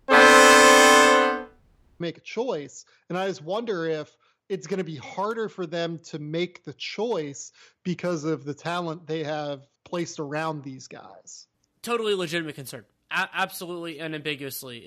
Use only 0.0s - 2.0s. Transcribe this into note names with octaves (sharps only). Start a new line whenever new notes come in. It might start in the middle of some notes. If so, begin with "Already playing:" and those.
B3 C4 D4 A4 C5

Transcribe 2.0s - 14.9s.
make a choice. And I just wonder if it's going to be harder for them to make the choice because of the talent they have placed around these guys. Totally legitimate concern. A- absolutely and ambiguously,